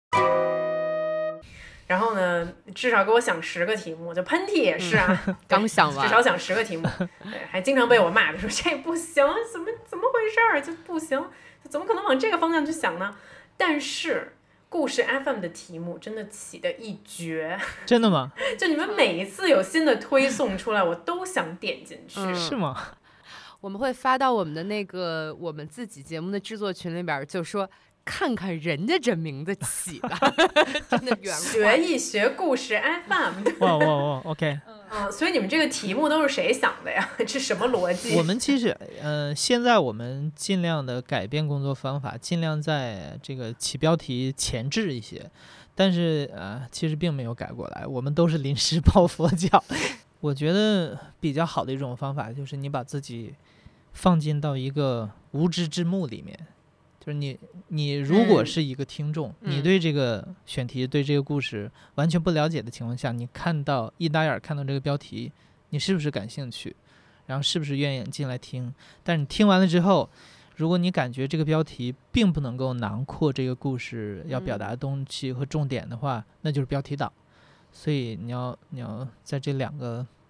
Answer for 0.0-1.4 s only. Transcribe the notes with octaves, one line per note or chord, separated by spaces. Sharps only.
E3 C4 F#4 D#5 B5 D6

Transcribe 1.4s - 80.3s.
然后呢，至少给我想十个题目，就喷嚏也是啊， 对刚想完至少想十个题目，对，还经常被我骂的说这不行，怎么怎么回事儿，就不行，怎么可能往这个方向去想呢？但是 故事 FM 的题目真的起的一绝， 真的吗？就你们每一次有新的推送出来，我都想点进去。嗯是吗？我们会发到我们的那个我们自己节目的制作群里边儿，就说看看人家这名字起的，真的原 学一学故事 FM， 哇哇哇！OK，嗯，所以你们这个题目都是谁想的呀？这什么逻辑？我们其实呃，现在我们尽量的改变工作方法，尽量在这个起标题前置一些，但是呃，其实并没有改过来，我们都是临时抱佛脚。我觉得比较好的一种方法就是你把自己放进到一个无知之幕里面，就是你你如果嗯是一个听众，你嗯对这个选题、对这个故事完全不了解的情况下，你看到一打眼儿看到这个标题，你是不是感兴趣？然后是不是愿意进来听？但是你听完了之后，如果你感觉这个标题并不能够囊括这个故事要表达的东西和重点的话，那就是标题党。所以你要你要在这两个